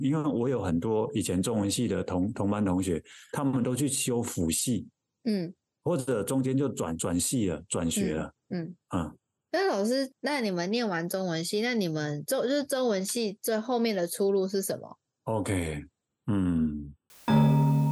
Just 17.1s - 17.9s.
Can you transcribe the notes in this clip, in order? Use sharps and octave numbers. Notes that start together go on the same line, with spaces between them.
D3 A3 C4 A#5